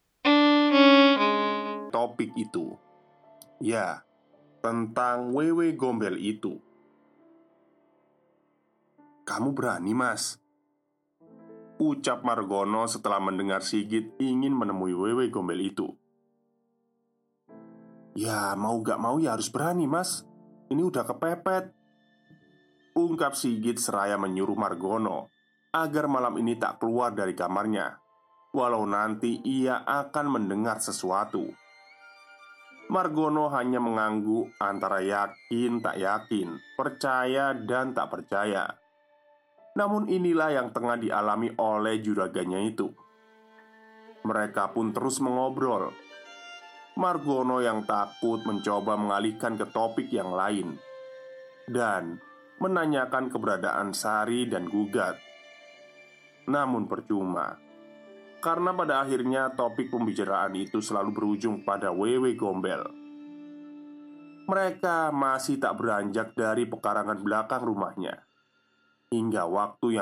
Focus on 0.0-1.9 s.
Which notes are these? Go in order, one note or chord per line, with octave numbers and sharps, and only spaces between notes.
D4
C#4
G#3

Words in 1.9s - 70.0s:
topik itu. Ya, tentang Wewe Gombel itu. "Kamu berani, Mas?" Ucap Margono setelah mendengar Sigit ingin menemui Wewe Gombel itu. "Ya, mau gak mau ya harus berani, Mas. Ini udah kepepet." Ungkap Sigit seraya menyuruh Margono agar malam ini tak keluar dari kamarnya, walau nanti ia akan mendengar sesuatu. Margono hanya mengangguk antara yakin tak yakin, percaya dan tak percaya. Namun inilah yang tengah dialami oleh juraganya itu. Mereka pun terus mengobrol. Margono yang takut mencoba mengalihkan ke topik yang lain dan menanyakan keberadaan Sari dan Gugat namun percuma. Karena pada akhirnya topik pembicaraan itu selalu berujung pada Wewe Gombel. Mereka masih tak beranjak dari pekarangan belakang rumahnya Hingga waktu